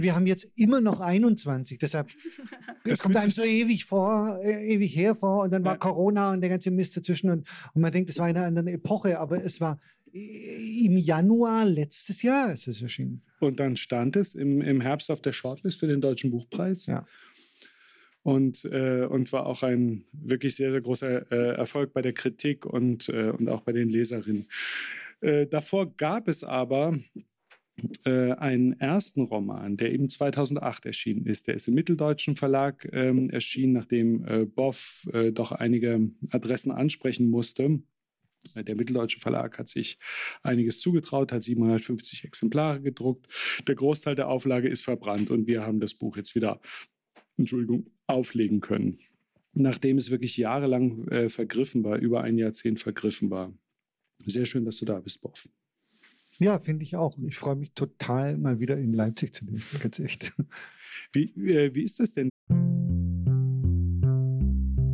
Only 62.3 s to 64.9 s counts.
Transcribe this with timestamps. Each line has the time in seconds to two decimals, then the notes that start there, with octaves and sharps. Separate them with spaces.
62.50 C3 F3
62.89 F2
63.27 C3
63.64 F2
64.03 C3
64.41 C2
64.78 C3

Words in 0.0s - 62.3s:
wir haben jetzt immer noch 21. Deshalb das kommt einem so ewig vor, äh, ewig her vor und dann war Corona und der ganze Mist dazwischen und, und man denkt, es war eine andere Epoche, aber es war im Januar letztes Jahr ist es erschienen. Und dann stand es im, im Herbst auf der Shortlist für den Deutschen Buchpreis. Ja und, äh, und war auch ein wirklich sehr, sehr großer äh, Erfolg bei der Kritik und, äh, und auch bei den Leserinnen. Äh, davor gab es aber äh, einen ersten Roman, der eben 2008 erschienen ist. Der ist im Mitteldeutschen Verlag ähm, erschienen, nachdem äh, Boff doch einige Adressen ansprechen musste. Der Mitteldeutsche Verlag hat sich einiges zugetraut, hat 750 Exemplare gedruckt. Der Großteil der Auflage ist verbrannt und wir haben das Buch jetzt wieder Entschuldigung, auflegen können. Nachdem es wirklich jahrelang äh, vergriffen war, über ein Jahrzehnt vergriffen war. Sehr schön, dass du da bist, Boff. Ja, finde ich auch. Ich freue mich total, mal wieder in Leipzig zu lesen, ganz echt. Wie, äh, wie ist das denn?